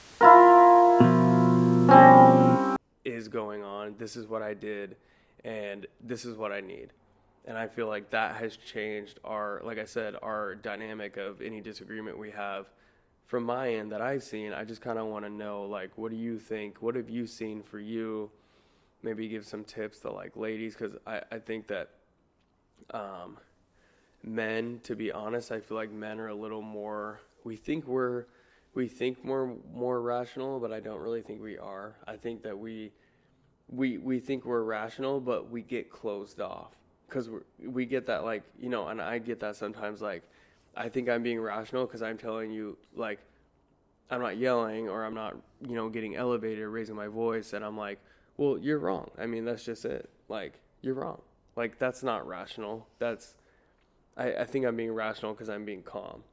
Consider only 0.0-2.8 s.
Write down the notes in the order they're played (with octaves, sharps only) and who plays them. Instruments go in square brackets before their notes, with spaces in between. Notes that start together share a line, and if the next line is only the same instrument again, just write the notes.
[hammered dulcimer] E4 F4 A#4
[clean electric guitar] B2 F3
[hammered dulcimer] G3 C4 C#4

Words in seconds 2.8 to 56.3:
is going on. This is what I did, and this is what I need. And I feel like that has changed our, like I said, our dynamic of any disagreement we have. From my end that I've seen, I just kind of want to know, like, what do you think? What have you seen for you? Maybe give some tips to like ladies, because I, I think that um, men, to be honest, I feel like men are a little more. We think we're we think more more rational, but I don't really think we are. I think that we we we think we're rational, but we get closed off because we we get that like you know, and I get that sometimes like I think I'm being rational because I'm telling you like I'm not yelling or I'm not you know getting elevated or raising my voice, and I'm like, well, you're wrong. I mean, that's just it. Like you're wrong. Like that's not rational. That's I, I think I'm being rational because I'm being calm.